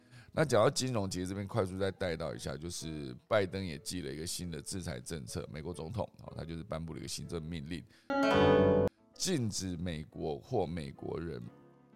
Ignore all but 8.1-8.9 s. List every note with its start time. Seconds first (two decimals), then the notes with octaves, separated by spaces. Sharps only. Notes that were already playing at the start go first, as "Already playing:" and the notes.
Already playing: C#4
8.23 A3
8.31 G1 F#2 D3 G3 B3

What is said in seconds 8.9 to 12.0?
禁止美国或美国人